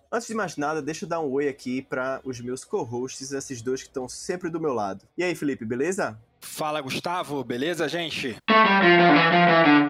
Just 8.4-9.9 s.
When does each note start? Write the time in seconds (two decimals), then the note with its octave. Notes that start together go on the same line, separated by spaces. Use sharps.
8.50 A3
8.66 G3
8.83 F3
8.99 F3
9.09 D3
9.16 E3
9.32 F3
9.48 E3
9.65 D3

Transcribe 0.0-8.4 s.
Antes de mais nada, deixa eu dar um oi aqui para os meus co-hosts, esses dois que estão sempre do meu lado. E aí, Felipe, beleza? Fala Gustavo, beleza, gente?